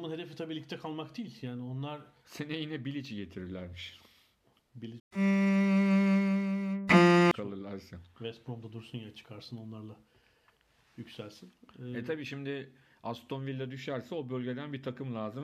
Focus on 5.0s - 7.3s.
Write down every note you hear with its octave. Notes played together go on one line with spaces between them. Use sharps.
G3
F3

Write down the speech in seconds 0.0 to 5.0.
Ham'ın hedefi tabii ligde kalmak değil. Yani onlar Seneye yine Bilic'i getirirlermiş. Bilic